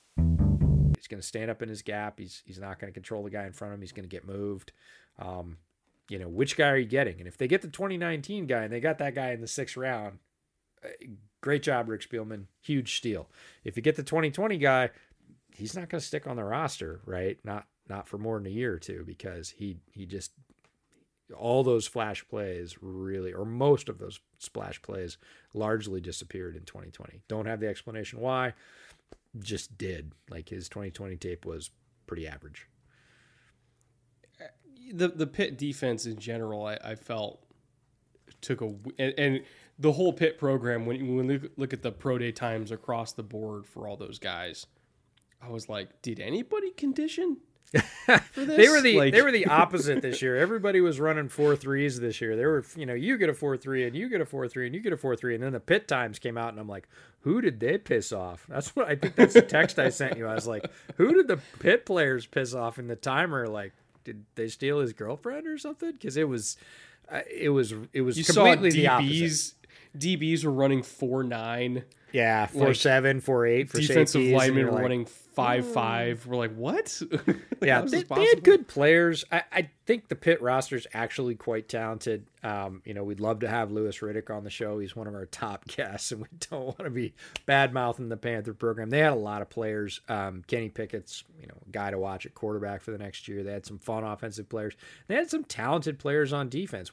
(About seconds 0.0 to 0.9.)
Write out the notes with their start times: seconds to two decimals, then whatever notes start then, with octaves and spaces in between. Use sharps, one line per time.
0.18 E2
0.39 D2 G2
0.61 G1 D2 G2 C3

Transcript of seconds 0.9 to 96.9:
He's going to stand up in his gap. He's he's not going to control the guy in front of him. He's going to get moved. Um, you know, which guy are you getting? And if they get the 2019 guy and they got that guy in the sixth round, great job, Rick Spielman. Huge steal. If you get the 2020 guy, he's not going to stick on the roster, right? Not not for more than a year or two because he he just all those flash plays really or most of those splash plays largely disappeared in 2020. Don't have the explanation why, just did. Like his 2020 tape was pretty average. Uh, the the Pitt defense in general, I, I felt took a and, and the whole Pitt program when when we look at the pro day times across the board for all those guys i was like did anybody condition they were the like... they were the opposite this year. Everybody was running four threes this year. They were you know you get a four three and you get a four three and you get a four three and then the Pitt times came out and I'm like, who did they piss off? That's what I think. That's the text I sent you. I was like, who did the Pitt players piss off in the timer? Like, did they steal his girlfriend or something? Because it was, uh, it was it was you completely the opposite. DBs were running four nine. Yeah, four Like, seven, four eight for defensive linemen you're like, running five five. We're like, what? yeah, they, they had good players. I, I think the Pitt roster is actually quite talented. Um, you know, we'd love to have Louis Riddick on the show. He's one of our top guests, and we don't want to be bad mouthing the Panther program. They had a lot of players. Um, Kenny Pickett's, you know, guy to watch at quarterback for the next year. They had some fun offensive players. They had some talented players on defense.